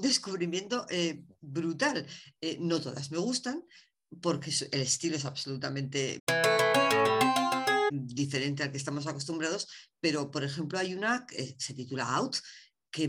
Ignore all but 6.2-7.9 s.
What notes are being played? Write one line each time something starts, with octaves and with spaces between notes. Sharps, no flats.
E3
A3
E3
C#4
A2
G3
C4
F4
C4
G#4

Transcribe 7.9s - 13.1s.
diferente al que estamos acostumbrados, pero por ejemplo hay una que se titula Out, que